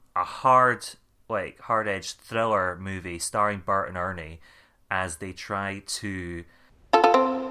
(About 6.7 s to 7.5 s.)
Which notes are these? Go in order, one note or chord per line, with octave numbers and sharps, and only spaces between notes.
F4 A4
F4 A4
C4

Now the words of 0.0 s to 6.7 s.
a hard, like, hard edged thriller movie starring Bert and Ernie as they try to